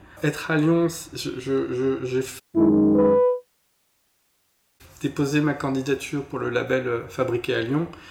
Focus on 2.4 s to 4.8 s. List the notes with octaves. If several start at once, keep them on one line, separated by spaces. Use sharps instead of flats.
F#2 D#3 G#3 D#4 E4
B4